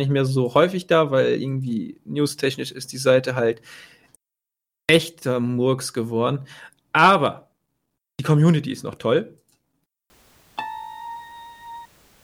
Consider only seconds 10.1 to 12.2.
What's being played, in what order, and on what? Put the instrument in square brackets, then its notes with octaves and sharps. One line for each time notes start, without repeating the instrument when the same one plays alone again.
[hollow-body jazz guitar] A5 [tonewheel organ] A#5